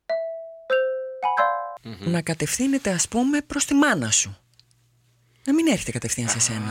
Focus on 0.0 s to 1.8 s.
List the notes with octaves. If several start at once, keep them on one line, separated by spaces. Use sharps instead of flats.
E5
C5 E6 G6 F7
F#5 G#5 B5
D5 F5 C6 E6 G6 G#6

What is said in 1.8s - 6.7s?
να κατευθύνεται ας πούμε προς τη μάνα σου. Να μην έρχεται κατευθείαν σε σένα.